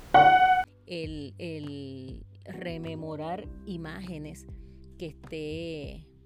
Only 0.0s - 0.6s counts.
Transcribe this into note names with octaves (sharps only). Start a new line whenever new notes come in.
F#5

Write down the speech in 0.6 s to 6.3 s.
el, el rememorar imágenes que esté,